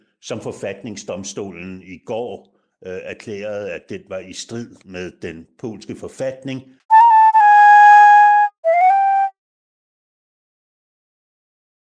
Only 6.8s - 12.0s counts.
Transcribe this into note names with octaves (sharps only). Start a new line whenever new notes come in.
A5
A#5
A5
A5
G#5
E5
F5
F#5
G5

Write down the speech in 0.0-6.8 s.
som forfatningsdomstolen i går øh, erklærede, at det var i strid med den polske forfatning,